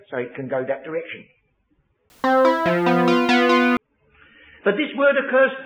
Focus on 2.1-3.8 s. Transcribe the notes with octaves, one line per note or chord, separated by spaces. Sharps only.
C4
E4
F3
B3
F4
B3
F4